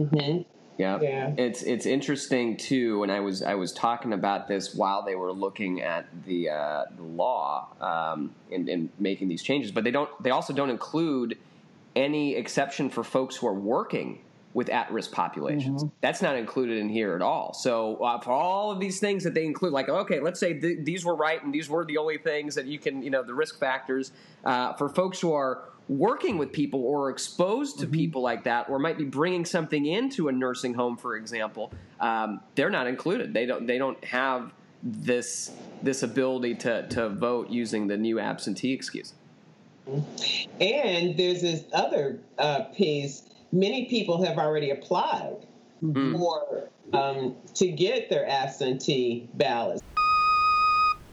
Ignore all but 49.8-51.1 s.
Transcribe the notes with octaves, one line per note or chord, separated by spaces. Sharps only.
D#6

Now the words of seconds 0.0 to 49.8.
Mm-hmm. Yeah. yeah. It's it's interesting too, and I was I was talking about this while they were looking at the uh, the law um, and, and making these changes, but they don't they also don't include any exception for folks who are working with at-risk populations. Mm-hmm. That's not included in here at all. So uh, for all of these things that they include, like okay, let's say th- these were right and these were the only things that you can, you know, the risk factors uh, for folks who are working with people or exposed to mm-hmm. people like that, or might be bringing something into a nursing home, for example. Um, they're not included. They don't. They don't have this this ability to to vote using the new absentee excuse. And there's this other uh, piece many people have already applied mm-hmm. for um, to get their absentee ballot.